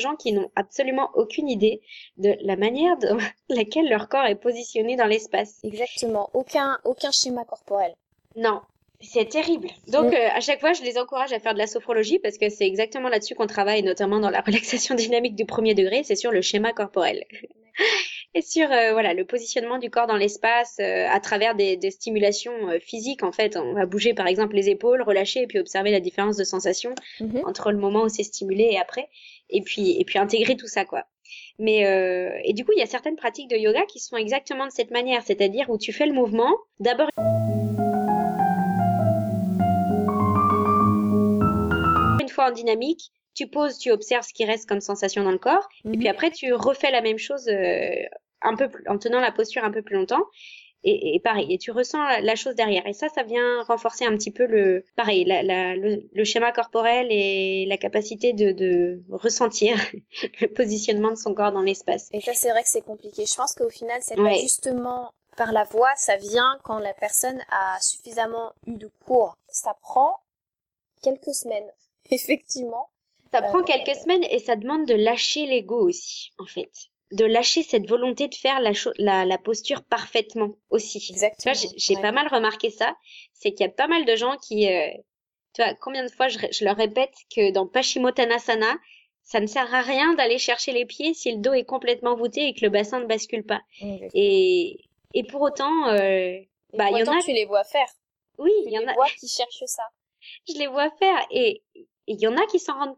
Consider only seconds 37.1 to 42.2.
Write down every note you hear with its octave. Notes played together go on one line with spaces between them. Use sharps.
A2 E5
G#3
G#3 F5
F#5
F3 G#5
F5
F#5
F#3 G5
G5
A2
F5
G#2 E5
F#3
G2 F5
G#3 F#5
C#6
G2 C6
D6
G#3 C#6
D6
G#2 C#6
G#3
E2 E6
E3 F6
E6
D#6
A2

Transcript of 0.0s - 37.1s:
gens qui n'ont absolument aucune idée de la manière de laquelle leur corps est positionné dans l'espace. Exactement, aucun aucun schéma corporel. Non, c'est terrible. Donc mm. euh, à chaque fois, je les encourage à faire de la sophrologie parce que c'est exactement là-dessus qu'on travaille, notamment dans la relaxation dynamique du premier degré, c'est sur le schéma corporel. Et sur euh, voilà le positionnement du corps dans l'espace euh, à travers des, des stimulations physiques en fait on va bouger par exemple les épaules relâcher et puis observer la différence de sensation mm-hmm. entre le moment où c'est stimulé et après et puis et puis intégrer tout ça quoi mais et du coup il y a certaines pratiques de yoga qui sont exactement de cette manière c'est-à-dire où tu fais le mouvement d'abord